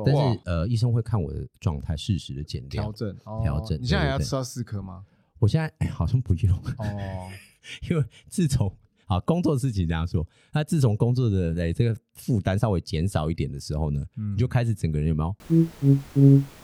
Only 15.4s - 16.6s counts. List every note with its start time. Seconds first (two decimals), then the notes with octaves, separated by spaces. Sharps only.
15.50 E3
15.83 C#3
16.16 C#3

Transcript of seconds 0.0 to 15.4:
但是呃，医生会看我的状态，适时的减量，调整，调整。你现在还要吃到四颗吗？我现在哎，好像不用哦，因为自从。啊，工作事情这样说。那自从工作的哎这个负担稍微减少一点的时候呢，嗯、你就开始整个人有没有？